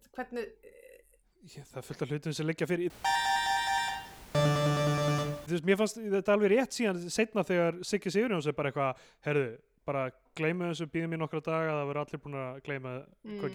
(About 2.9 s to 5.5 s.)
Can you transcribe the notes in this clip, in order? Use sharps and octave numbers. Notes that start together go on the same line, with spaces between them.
G5 A#5 A6
D3 D5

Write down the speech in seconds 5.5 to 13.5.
Þú veist, mér fannst þetta alveg rétt síðan setna þegar Siggi Sigurjóns er bara eitthvað herðu, bara gleyma þessu, býðum mér nokkra daga það verður allir búin að gleyma hvað Mm.